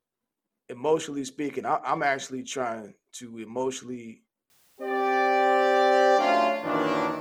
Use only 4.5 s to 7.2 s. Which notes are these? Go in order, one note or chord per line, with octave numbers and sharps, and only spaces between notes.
C4 G4 D5
F#3 A3 C#4 D4 F4
F#2 A#2 D#3 E3 D4